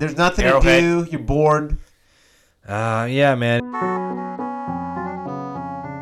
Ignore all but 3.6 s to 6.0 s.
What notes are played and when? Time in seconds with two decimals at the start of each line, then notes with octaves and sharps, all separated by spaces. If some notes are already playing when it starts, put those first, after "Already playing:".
Already playing: B3
3.73 F#4 A4
3.81 F#3
3.95 C#4
4.10 B3
4.16 C#4
4.39 B3 C#4
4.67 F2
4.96 F#3 F4
5.05 D4
5.16 C#4
5.25 C#3 B3
5.54 F2 C#4
5.83 C#3 D4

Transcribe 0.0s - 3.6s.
There's nothing Arrowhead. to do. You're bored. Uh, yeah, man.